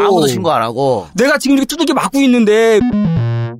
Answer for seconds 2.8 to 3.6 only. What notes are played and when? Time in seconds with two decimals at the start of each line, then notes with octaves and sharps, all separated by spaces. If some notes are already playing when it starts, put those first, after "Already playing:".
2.81 B3
2.93 G#3
3.04 E3
3.16 A#2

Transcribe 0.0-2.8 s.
아무도 신고 안 하고 내가 지금 이렇게 두들겨 맞고 있는데